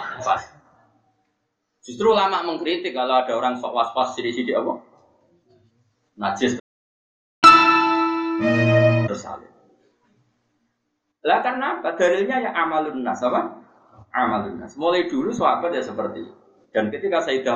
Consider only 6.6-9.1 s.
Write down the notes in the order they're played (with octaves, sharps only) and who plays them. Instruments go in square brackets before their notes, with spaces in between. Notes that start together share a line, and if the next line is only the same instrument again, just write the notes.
[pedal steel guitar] E4 A5 [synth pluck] E6
[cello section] A#2 D#5